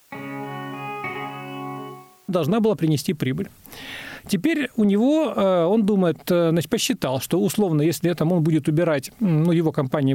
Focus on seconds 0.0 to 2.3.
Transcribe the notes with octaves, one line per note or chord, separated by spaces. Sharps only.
C#3 G#3 C#4
F#4
G#4
C#3 G#3 C#4 F#4
G#4
F#4